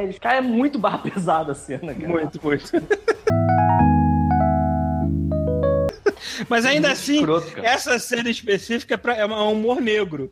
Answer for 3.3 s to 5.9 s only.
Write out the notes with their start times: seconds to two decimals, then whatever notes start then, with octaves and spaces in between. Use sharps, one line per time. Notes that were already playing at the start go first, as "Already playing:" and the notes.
Already playing: G#2 E3 B3 E4 E5 F#5
3.49 F#5
3.58 G#5
3.69 A#5
3.79 E2 D#3 G#3 B3 D#4 G#5
4.31 F#5
4.40 E5
5.01 E2 D#3 G#3 C#4 E4
5.32 D#5
5.47 B4
5.63 C#5